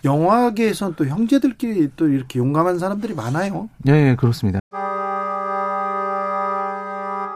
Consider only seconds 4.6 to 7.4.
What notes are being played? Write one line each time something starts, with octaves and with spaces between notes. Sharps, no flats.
G3 G4 G#4